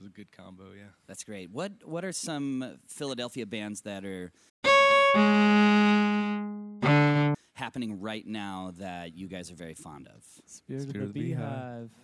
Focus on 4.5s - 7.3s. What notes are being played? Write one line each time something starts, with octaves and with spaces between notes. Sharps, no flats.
C#5
G#3
D3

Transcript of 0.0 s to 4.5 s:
It was a good combo, yeah. That's great. What What are some Philadelphia bands that are